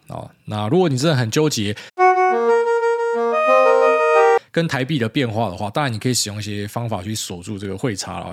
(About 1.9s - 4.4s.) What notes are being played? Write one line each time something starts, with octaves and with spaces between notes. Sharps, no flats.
F#4
F#4
A#3
A#4
A#4
A#4
A#4
A#3
D#5
C4
A#4
D#5
A#4
G4